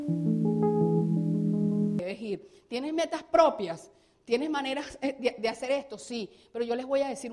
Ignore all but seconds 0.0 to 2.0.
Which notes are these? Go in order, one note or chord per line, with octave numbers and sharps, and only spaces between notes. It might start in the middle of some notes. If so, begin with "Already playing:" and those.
Already playing: D4
E3
A3
G#4
G#4
E3
G#3
D4
G#3
G#3
G#3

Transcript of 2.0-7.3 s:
debes ir. ¿Tienes metas propias? ¿Tienes maneras eh, de, hacer esto? Sí, pero yo les voy a decir